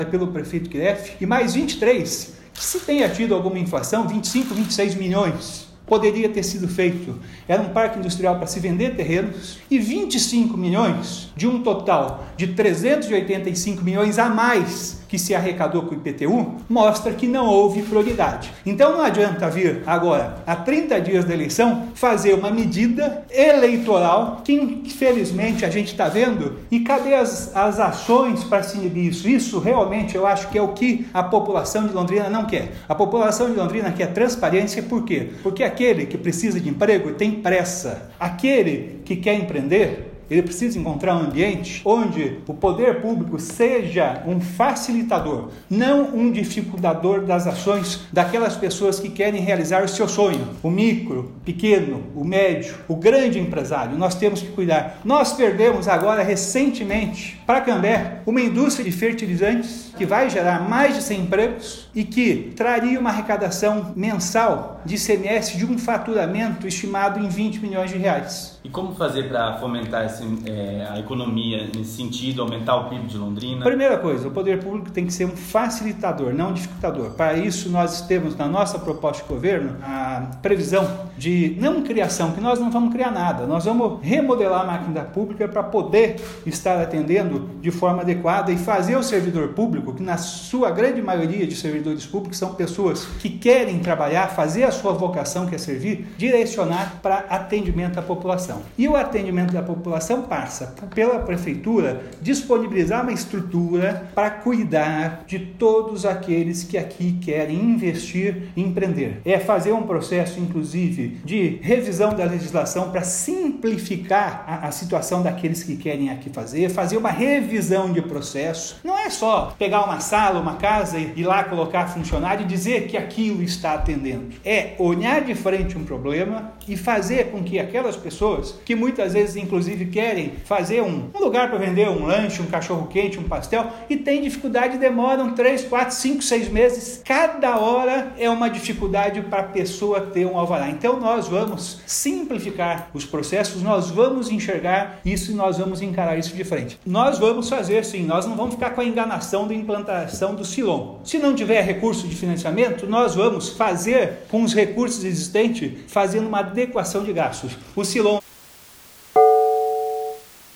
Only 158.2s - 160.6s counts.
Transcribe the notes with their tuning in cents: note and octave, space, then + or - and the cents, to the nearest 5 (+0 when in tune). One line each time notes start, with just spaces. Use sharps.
A4 +0 C#5 +40 F#5 +0